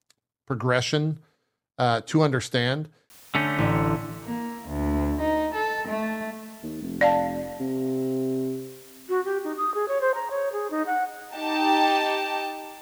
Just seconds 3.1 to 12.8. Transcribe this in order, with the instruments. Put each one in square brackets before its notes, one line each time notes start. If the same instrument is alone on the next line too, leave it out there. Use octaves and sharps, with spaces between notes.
[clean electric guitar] D3 A3 C#4 [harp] G6
[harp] A1
[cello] A#3
D2
D#4
A4
A3
[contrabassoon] D#2
F1
[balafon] D5 F5 A5
[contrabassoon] C3
[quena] F#4
G4
D#4
D#6
G#4
C#5
C5
A#5
C#5
G#4
D#4
F#5
[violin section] D#4 G4 A5